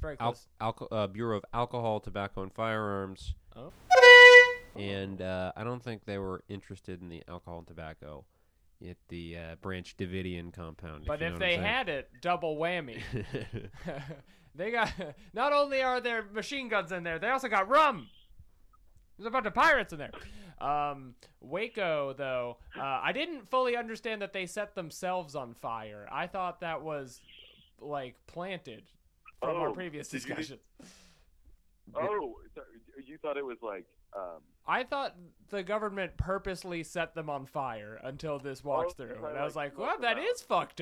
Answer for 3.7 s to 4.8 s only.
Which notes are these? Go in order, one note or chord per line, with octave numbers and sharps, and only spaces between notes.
F#5
C5
B4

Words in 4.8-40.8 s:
and uh, I don't think they were interested in the alcohol and tobacco at the uh, Branch Davidian compound. But you if they had it, double whammy. they got not only are there machine guns in there, they also got rum. There's a bunch of pirates in there. Um, Waco, though, uh, I didn't fully understand that they set themselves on fire. I thought that was like planted from our Oh, previous did you- Oh, you thought it was like. Um, I thought the government purposely set them on fire until this Oh, walkthrough, I and I was like "Well, that is fucked